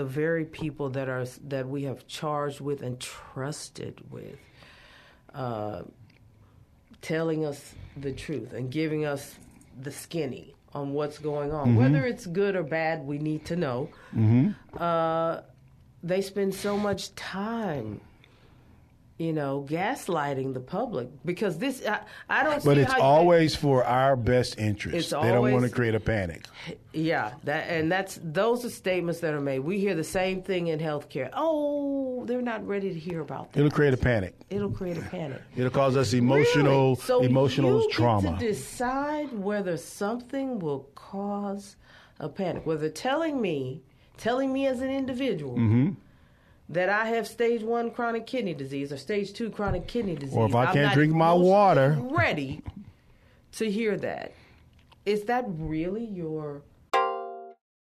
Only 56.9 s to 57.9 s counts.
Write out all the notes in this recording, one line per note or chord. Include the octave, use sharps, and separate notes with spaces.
A#3 G4 C5 F5